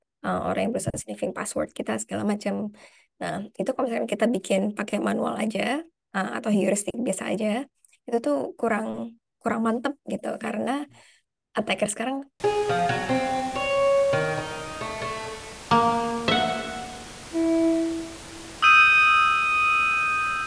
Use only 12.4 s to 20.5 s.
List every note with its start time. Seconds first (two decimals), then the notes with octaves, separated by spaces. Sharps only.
12.44 G#4
12.69 F3
12.89 F#3
13.09 C4
13.55 C#5
14.13 D#3
14.38 D#4
14.81 A3
15.02 A3
15.71 A#3
16.28 E5 F#5
17.34 E4
18.62 D#6 E6 G6 D#7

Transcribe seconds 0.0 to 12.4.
uh, orang yang berusaha sniffing password kita segala macam. Nah, itu kalau misalkan kita bikin pakai manual aja uh, atau heuristik biasa aja, itu tuh kurang kurang mantep gitu karena attacker sekarang